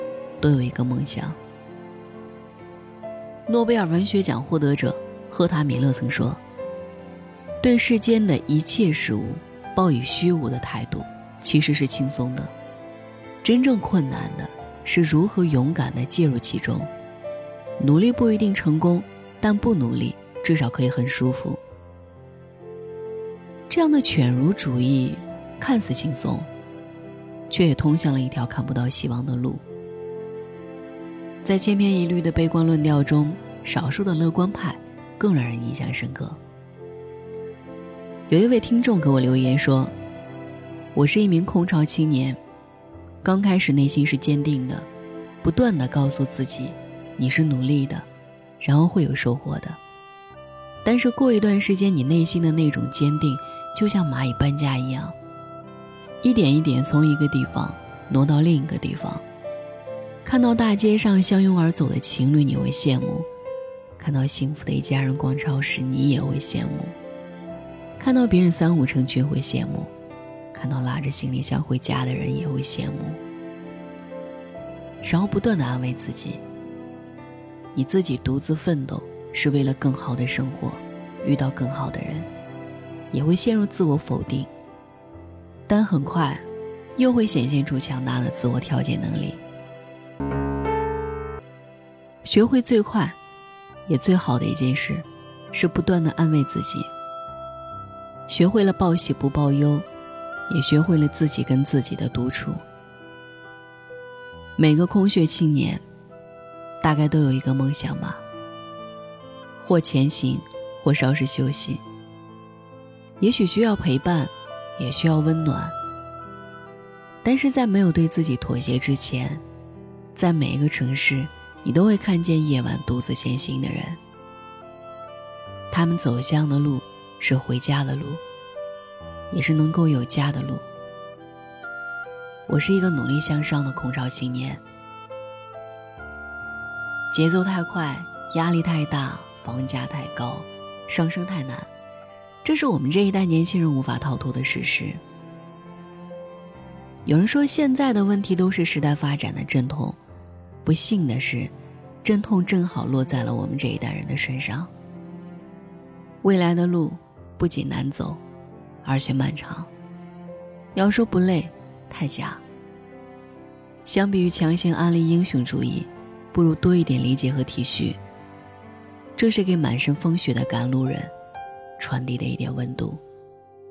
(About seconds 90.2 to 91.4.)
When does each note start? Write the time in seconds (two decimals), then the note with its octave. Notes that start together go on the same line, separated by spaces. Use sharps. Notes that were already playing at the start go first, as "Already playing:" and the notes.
Already playing: C#2
90.31 C#2
90.65 A4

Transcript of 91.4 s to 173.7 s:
学会最快，也最好的一件事，是不断的安慰自己。学会了报喜不报忧，也学会了自己跟自己的独处。每个空穴青年，大概都有一个梦想吧，或前行，或稍事休息。也许需要陪伴，也需要温暖。但是在没有对自己妥协之前，在每一个城市。你都会看见夜晚独自前行的人，他们走向的路是回家的路，也是能够有家的路。我是一个努力向上的空巢青年，节奏太快，压力太大，房价太高，上升太难，这是我们这一代年轻人无法逃脱的事实。有人说，现在的问题都是时代发展的阵痛。不幸的是，阵痛正好落在了我们这一代人的身上。未来的路不仅难走，而且漫长。要说不累，太假。相比于强行安利英雄主义，不如多一点理解和体恤。这是给满身风雪的赶路人传递的一点温度。